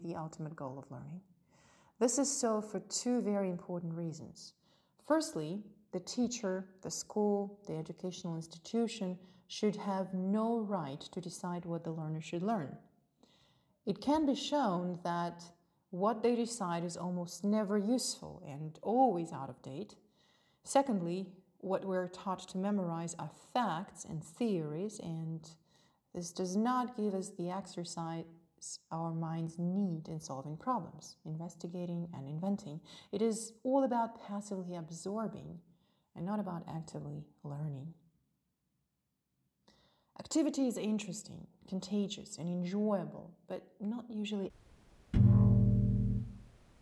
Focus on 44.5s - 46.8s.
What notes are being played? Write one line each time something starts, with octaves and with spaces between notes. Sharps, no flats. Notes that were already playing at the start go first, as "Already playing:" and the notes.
G1 A#2